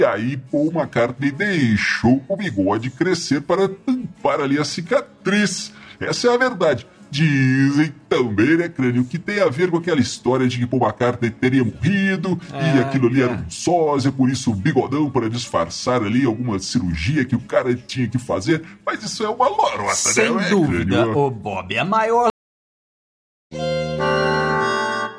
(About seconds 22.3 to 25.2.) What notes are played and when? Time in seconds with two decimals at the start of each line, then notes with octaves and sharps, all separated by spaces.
23.52 D#2 C5 F5
23.99 G3 A3 C4 D4 G4 F6
24.61 A#2 A#5 G#6